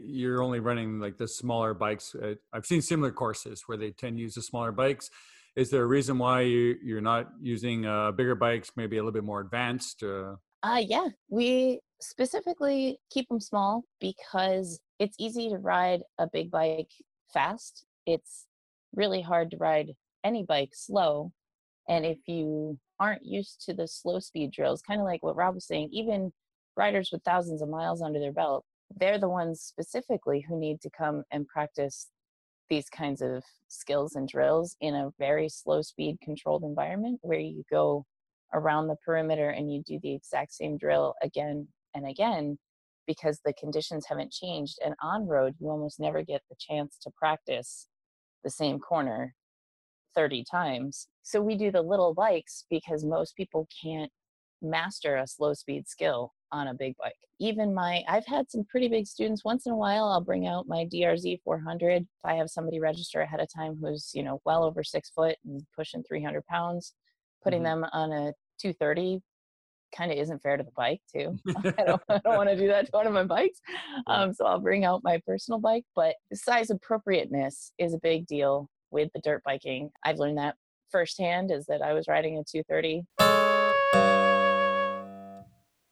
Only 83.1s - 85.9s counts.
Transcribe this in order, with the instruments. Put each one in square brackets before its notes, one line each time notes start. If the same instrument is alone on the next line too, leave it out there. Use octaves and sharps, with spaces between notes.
[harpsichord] G#3 A4 [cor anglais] C#5
[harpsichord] G2